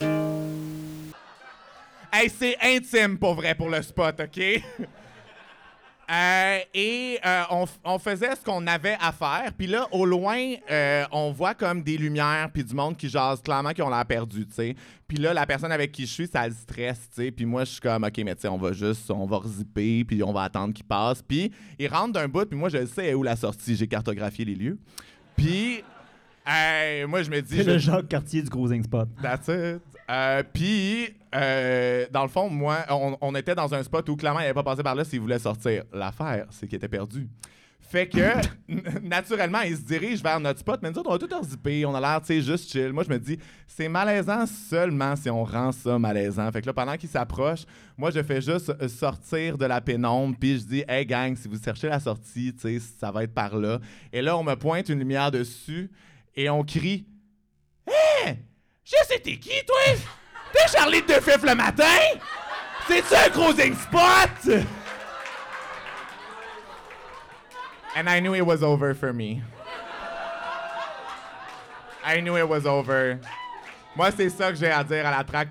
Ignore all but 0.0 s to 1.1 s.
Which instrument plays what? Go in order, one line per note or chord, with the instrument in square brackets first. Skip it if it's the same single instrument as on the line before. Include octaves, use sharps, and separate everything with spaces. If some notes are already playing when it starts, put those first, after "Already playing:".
[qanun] D#3 G#3 D5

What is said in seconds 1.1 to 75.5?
hey, c'est intime pour vrai pour le spot, OK? Euh, et euh, on, on faisait ce qu'on avait à faire. Puis là, au loin, euh, on voit comme des lumières puis du monde qui jase clairement qui ont l'air perdu, tu sais. Puis là, la personne avec qui je suis, ça le stresse, tu sais. Puis moi, je suis comme, OK, mais tu sais, on va juste, on va rezipper puis on va attendre qu'il passe. Puis il rentre d'un bout, puis moi, je sais où la sortie? J'ai cartographié les lieux. Puis... euh, moi, je me dis... C'est je- le Jacques Cartier du Cruising Spot. That's it. Euh, Puis, euh, dans le fond, moi, on, on était dans un spot où clairement, il n'avait pas passé par là s'il voulait sortir. L'affaire, c'est qu'il était perdu. Fait que, naturellement, il se dirige vers notre spot, mais nous autres, on a tout zippé, on a l'air, tu sais, juste chill. Moi, je me dis, c'est malaisant seulement si on rend ça malaisant. Fait que là, pendant qu'il s'approche, moi, je fais juste euh, sortir de la pénombre, puis je dis, hey gang, si vous cherchez la sortie, tu sais, ça va être par là. Et là, on me pointe une lumière dessus, et on crie, Hé! Je sais t'es qui, toi? T'es Charlie de Fif le matin? C'est-tu un cruising spot? And I knew it was over for me. I knew it was over. Moi, c'est ça que j'ai à dire à la traque.